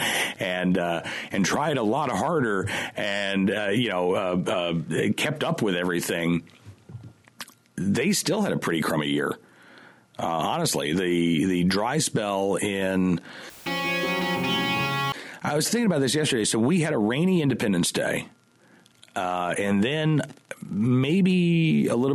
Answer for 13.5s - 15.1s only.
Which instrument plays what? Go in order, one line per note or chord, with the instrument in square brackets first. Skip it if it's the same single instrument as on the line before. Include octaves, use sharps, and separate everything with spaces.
[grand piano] F3 [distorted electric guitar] C#4
[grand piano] F3
F#3
[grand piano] F3 [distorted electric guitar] C#4
[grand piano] C3
[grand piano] A2 [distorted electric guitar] C#4
[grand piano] C3
C#3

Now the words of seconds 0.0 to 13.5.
and uh, and tried a lot harder and uh, you know kept up with everything. They still had a pretty crummy year. Honestly, the the dry spell in